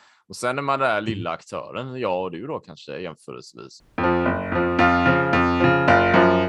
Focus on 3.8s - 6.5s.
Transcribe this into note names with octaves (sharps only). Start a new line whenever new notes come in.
F2
F3
F#1
F2 F3
F2 F4
C#3 F3
F2
C#3 F3
F#1 F4
F#2 F3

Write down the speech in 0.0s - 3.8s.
Och sen är man den där lilla aktören, jag och du då kanske jämförelsevis.